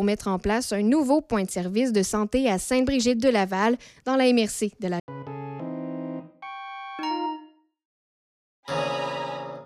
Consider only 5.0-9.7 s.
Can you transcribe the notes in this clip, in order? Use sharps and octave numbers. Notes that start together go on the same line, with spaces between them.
C#3 B4
C#3 G#4 A4
E3 C4 D#4
G5 C#6
D#4 A#5
F4
A#1 E2 C#3 G#5 A#5 B5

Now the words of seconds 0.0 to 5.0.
mettre en place un nouveau point de service de santé à Sainte-Brigitte-de-Laval dans la MRC de la